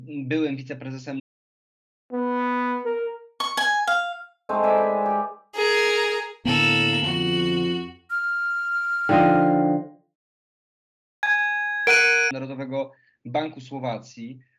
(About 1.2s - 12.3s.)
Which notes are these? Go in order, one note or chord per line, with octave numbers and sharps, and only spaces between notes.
B3
A#4
C#6
G#5
F5
G#3 A3 C4 D#4
B4 D5 E5 G#5
G#4
G4
G#4 A#4
A2 D3 A#3 B3 A4 F#7
F2 F#4
F6
D3 F3 D#4 D#5 G5
G#5 G#6
A#4 F#5 F#6 D7 D#7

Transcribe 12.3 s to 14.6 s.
Narodowego Banku Słowacji,